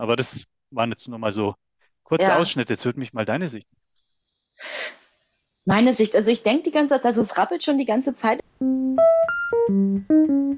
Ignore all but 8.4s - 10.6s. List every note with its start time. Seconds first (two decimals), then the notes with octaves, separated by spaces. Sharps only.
8.61 C4
8.98 E5
9.28 F6
9.53 A#4
9.69 G3
10.10 D#4
10.29 C#4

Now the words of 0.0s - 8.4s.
Aber das waren jetzt nur mal so kurze Ja. Ausschnitte. Jetzt würde mich mal deine Sicht. Meine Sicht, also ich denke die ganze Zeit, also es rappelt schon die ganze Zeit